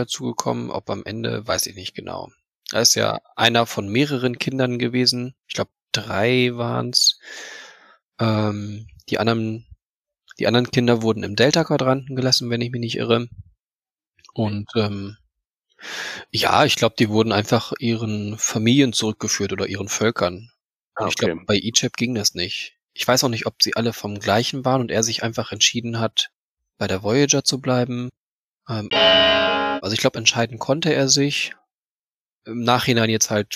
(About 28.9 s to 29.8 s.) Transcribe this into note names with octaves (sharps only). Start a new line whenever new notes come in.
G#3 C#4 A#4 E5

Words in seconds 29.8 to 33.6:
also ich glaube, entscheiden konnte er sich. Im Nachhinein jetzt halt